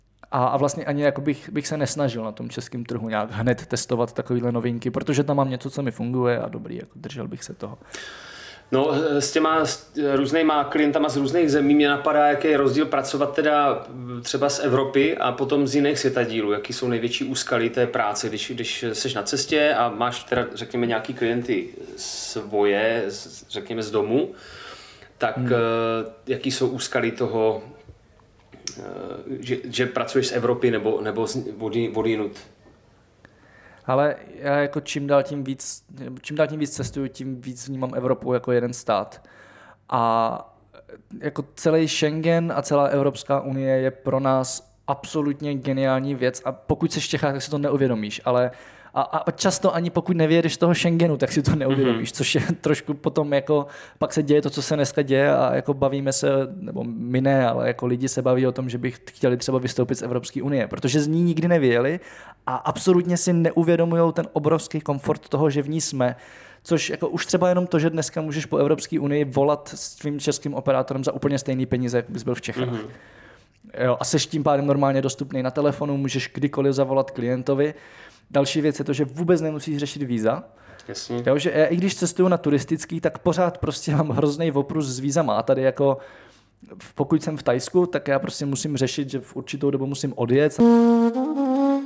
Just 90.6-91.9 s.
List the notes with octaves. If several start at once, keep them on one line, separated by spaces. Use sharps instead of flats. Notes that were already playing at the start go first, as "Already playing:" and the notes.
Already playing: A#3
C4
D#4
C#4
C4
C#4